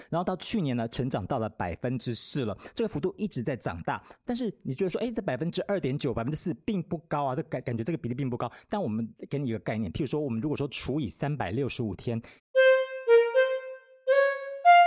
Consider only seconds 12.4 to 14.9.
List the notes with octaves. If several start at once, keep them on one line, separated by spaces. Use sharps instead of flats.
C5
A#4
C5
C5
C#5
F5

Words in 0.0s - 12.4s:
然后到去年呢，成长到了百分之四了，这个幅度一直在长大。但是你觉得说，哎，这百分之二点九、百分之四并不高啊，这感感觉这个比例并不高。但我们给你一个概念，譬如说，我们如果说除以三百六十五天。